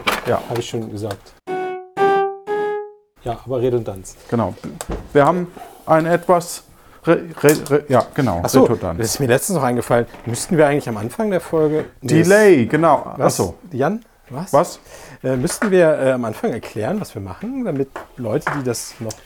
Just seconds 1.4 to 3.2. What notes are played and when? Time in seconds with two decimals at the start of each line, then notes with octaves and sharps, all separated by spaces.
1.48 F#4
1.98 G4
2.48 G#4